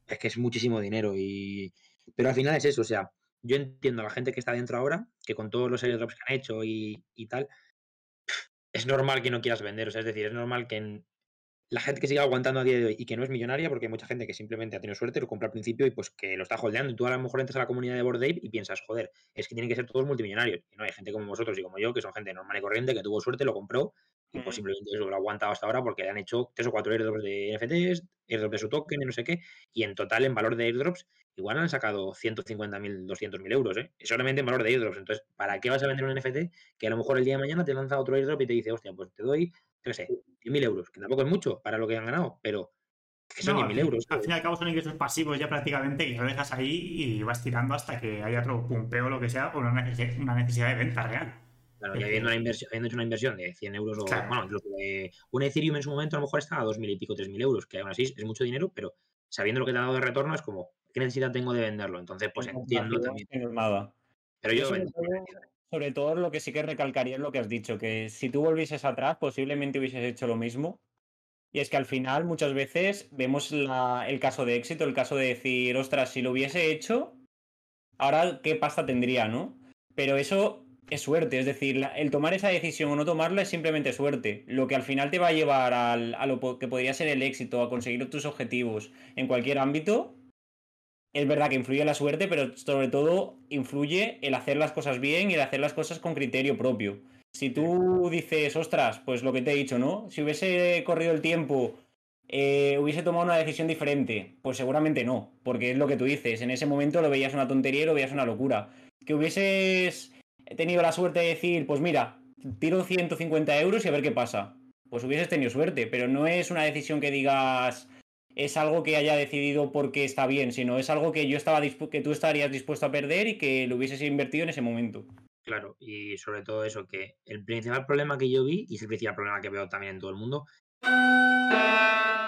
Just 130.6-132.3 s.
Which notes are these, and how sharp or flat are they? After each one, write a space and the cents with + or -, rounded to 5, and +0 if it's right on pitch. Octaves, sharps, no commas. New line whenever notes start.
B3 +40 F#5 +40
A3 +0 D#5 +40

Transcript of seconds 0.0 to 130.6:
Es que es muchísimo dinero. y Pero al final es eso, o sea, yo entiendo a la gente que está dentro ahora, que con todos los airdrops que han hecho y, y tal, es normal que no quieras vender. O sea, es decir, es normal que en, la gente que sigue aguantando a día de hoy y que no es millonaria, porque hay mucha gente que simplemente ha tenido suerte, lo compra al principio y pues que lo está holdeando. Y tú a lo mejor entras a la comunidad de Bored Ape y piensas, joder, es que tienen que ser todos multimillonarios. Y no hay gente como vosotros y como yo, que son gente normal y corriente, que tuvo suerte, lo compró y pues simplemente eso lo ha aguantado hasta ahora porque le han hecho tres o cuatro airdrops de NFTs, airdrops de su token y no sé qué. Y en total, en valor de airdrops, igual han sacado 150.000, 200.000 euros, ¿eh? Solamente en valor de airdrops. Entonces, ¿para qué vas a vender un NFT que a lo mejor el día de mañana te lanza otro airdrop y te dice, hostia, pues te doy no sé, 10.000 euros, que tampoco es mucho para lo que han ganado, pero que son 10.000 euros. Al fin y al cabo son ingresos pasivos ya prácticamente y lo dejas ahí y vas tirando hasta que haya otro pumpeo o lo que sea o una necesidad de venta real. Claro, y habiendo, una inversión, hecho una inversión de 100 euros o, bueno, de un Ethereum en su momento a lo mejor está a 2.000 y pico, 3.000 euros, que aún así es mucho dinero, pero sabiendo lo que te ha dado de retorno es como, ¿qué necesidad tengo de venderlo? Entonces, pues entiendo también. Pero yo, sobre todo lo que sí que recalcaría es lo que has dicho, que si tú volvieses atrás posiblemente hubieses hecho lo mismo. Y es que al final muchas veces vemos el caso de éxito, el caso de decir, ostras, si lo hubiese hecho, ahora qué pasta tendría, ¿no? Pero eso es suerte, es decir, el tomar esa decisión o no tomarla es simplemente suerte. Lo que al final te va a llevar a lo que podría ser el éxito, a conseguir tus objetivos en cualquier ámbito, es verdad que influye la suerte, pero sobre todo influye el hacer las cosas bien y el hacer las cosas con criterio propio. Si tú dices, ostras, pues lo que te he dicho, ¿no? Si hubiese corrido el tiempo, eh, hubiese tomado una decisión diferente, pues seguramente no, porque es lo que tú dices, en ese momento lo veías una tontería y lo veías una locura. Que hubieses tenido la suerte de decir, pues mira, tiro 150 euros y a ver qué pasa. Pues hubieses tenido suerte, pero no es una decisión que digas, es algo que haya decidido porque está bien, sino es algo que yo estaba que tú estarías dispuesto a perder y que lo hubieses invertido en ese momento. Claro, y sobre todo eso, que el principal problema que yo vi, y es el principal problema que veo también en todo el mundo,